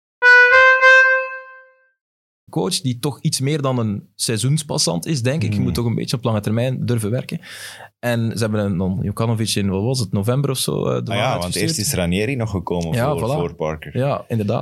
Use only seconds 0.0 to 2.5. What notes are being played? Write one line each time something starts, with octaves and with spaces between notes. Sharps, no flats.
B4
C5
C5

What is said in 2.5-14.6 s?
coach, die toch iets meer dan een seizoenspassant is, denk ik. Je moet toch een beetje op lange termijn durven werken. En ze hebben dan Jokanovic in, wat was het, november of zo, eh, de Ah ja, want eerst is Ranieri nog gekomen Ja, voor, voilà. voor Parker. Ja, inderdaad.